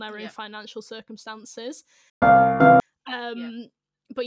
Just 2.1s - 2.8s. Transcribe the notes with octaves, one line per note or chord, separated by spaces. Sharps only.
C2 F5
C3 E3 F5